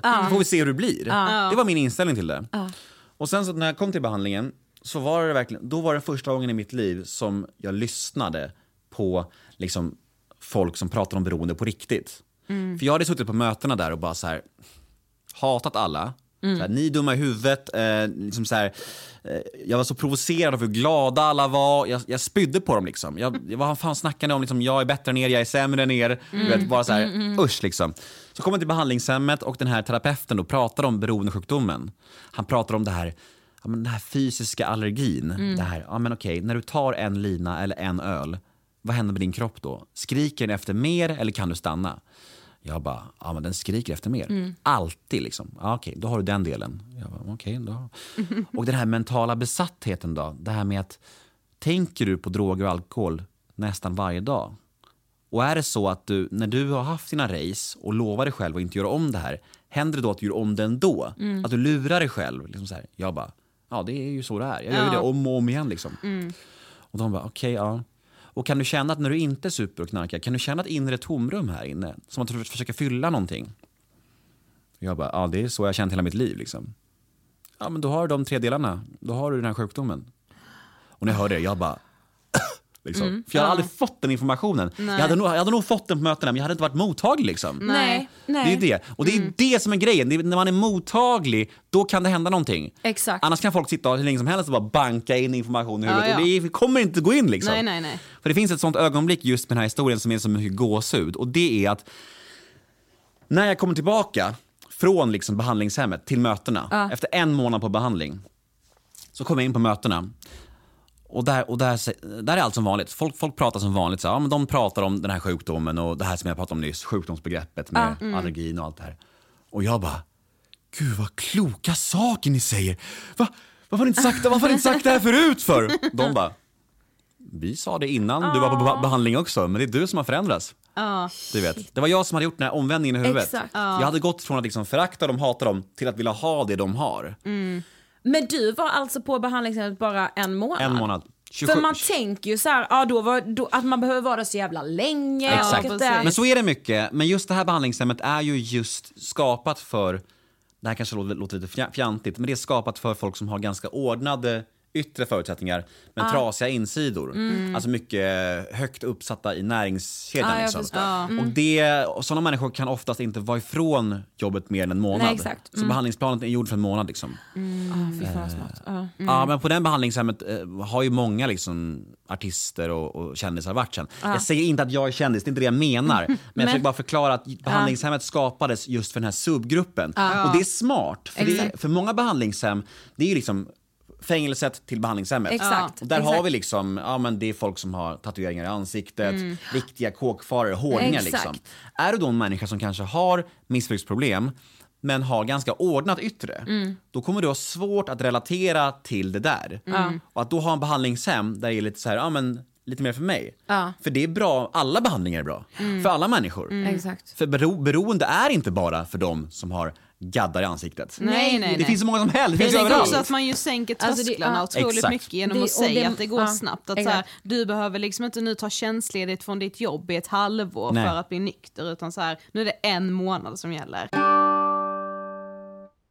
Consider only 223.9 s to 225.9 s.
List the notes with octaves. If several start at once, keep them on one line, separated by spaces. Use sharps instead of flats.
G3 D4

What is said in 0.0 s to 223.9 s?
Så får vi se hur det blir. Det var min inställning till det. Och sen så när jag kom till behandlingen så var det verkligen, då var det första gången i mitt liv som jag lyssnade på liksom, folk som pratar om beroende på riktigt. För jag hade suttit på mötena där och bara så här, hatat alla. Så här, ni är dumma i huvudet. Eh, liksom så här, eh, jag var så provocerad av hur glada alla var. Jag, jag spydde på dem. Liksom. Jag, jag var fan snackande om liksom, jag är bättre än er, jag är sämre än er. Du vet, bara så här, usch liksom. Så kom jag till behandlingshemmet och den här terapeuten då pratade om beroendesjukdomen. Han pratade om det här, ja, men den här fysiska allergin. Det här, ja men okej, när du tar en lina eller en öl, vad händer med din kropp då? Skriker den efter mer eller kan du stanna? Jag bara, ja men den skriker efter mer. Alltid liksom. Ja, okej, då har du den delen. Jag bara, okej då. Och den här mentala besattheten då? Det här med att, tänker du på droger och alkohol nästan varje dag? Och är det så att du, när du har haft dina race och lovar dig själv att inte göra om det här, händer det då att du gör om det ändå? Att du lurar dig själv? Liksom så här. Jag bara, ja det är ju så det är. Jag gör ju det om och om igen liksom. Och de bara, okej ja. Och kan du känna att när du inte super och knarkar, kan du känna ett inre tomrum här inne? Som att du försöker fylla någonting? Jag bara, ja det är så jag har känt hela mitt liv liksom. Ja men då har du de tre delarna, då har du den här sjukdomen. Och när jag hörde det, jag bara Liksom. För jag hade aldrig fått den informationen. Jag hade, nog, jag hade nog fått den på mötena men jag hade inte varit mottaglig. Liksom. Nej, nej. Det är ju det. Och det är det som är grejen. Det är, när man är mottaglig, då kan det hända någonting. Exakt. Annars kan folk sitta hur länge som helst och bara banka in information i huvudet. Ja, ja. Och det kommer inte gå in liksom. Nej, nej, nej. För det finns ett sånt ögonblick just med den här historien som är så mycket gåshud. Och det är att när jag kommer tillbaka från liksom behandlingshemmet till mötena, efter en månad på behandling, så kommer jag in på mötena. Och där, och där, där är allt som vanligt. Folk, folk pratar som vanligt. Så, ja, men de pratar om den här sjukdomen och det här som jag pratade om nyss, sjukdomsbegreppet med allergin och allt det här. Och jag bara, gud vad kloka saker ni säger. Va, varför, har inte sagt, varför har ni inte sagt det här förut för? De bara, vi sa det innan du var på be- behandling också, men det är du som har förändrats. Du vet. Det var jag som hade gjort den här omvändningen i huvudet. Exakt. Jag hade gått från att liksom förakta dem, hata dem, till att vilja ha det de har. Men du var alltså på behandlingshemmet bara en månad? En månad. 27 För man tänker ju så här, ja, då var, då, att man behöver vara där så jävla länge. Exakt. Men så är det mycket. Men just det här behandlingshemmet är ju just skapat för, det här kanske låter, låter lite fja- fjantigt, men det är skapat för folk som har ganska ordnade yttre förutsättningar men trasiga insidor. Alltså mycket högt uppsatta i näringskedjan. Ja, jag liksom. förstår. Och det, och sådana människor kan oftast inte vara ifrån jobbet mer än en månad. Nej, exakt. Så behandlingsplanen är gjord för en månad. Liksom. Ah, fy fan vad smart. Ja. Men på den behandlingshemmet eh, har ju många liksom, artister och, och kändisar varit sen. Jag säger inte att jag är kändis, det är inte det jag menar. Men jag försöker bara förklara att behandlingshemmet skapades just för den här subgruppen. Och det är smart, för, det för många behandlingshem, det är ju liksom fängelset till behandlingshemmet. Exakt, Och där har exakt. vi liksom, ja men det är folk som har tatueringar i ansiktet, riktiga kåkfarare, hårdingar liksom. Är du då en människa som kanske har missbruksproblem men har ganska ordnat yttre, då kommer du ha svårt att relatera till det där. Och att då ha en behandlingshem där det är lite så här, ja men lite mer för mig. Ja. För det är bra, alla behandlingar är bra. För alla människor. Exakt. För bero, beroende är inte bara för de som har gaddar i ansiktet. Nej, nej, Det nej. finns så många som helst, det Jag finns tänker överallt. också att man ju sänker Alltså det- trösklarna ja, otroligt exakt. mycket genom Det- att och säga det- att det går ja, snabbt. Att så exakt. här, du behöver liksom inte nu ta tjänstledigt från ditt jobb i ett halvår Nej. för att bli nykter, utan så här, nu är det en månad som gäller.